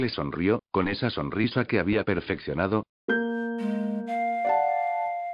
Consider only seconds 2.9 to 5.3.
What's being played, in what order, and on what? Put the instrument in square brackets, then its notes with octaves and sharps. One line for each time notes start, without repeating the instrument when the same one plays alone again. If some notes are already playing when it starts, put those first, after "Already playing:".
[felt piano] A#3 G6
[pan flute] G#3
F5
[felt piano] D5 F#5 A5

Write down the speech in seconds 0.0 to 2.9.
le sonrió, con esa sonrisa que había perfeccionado,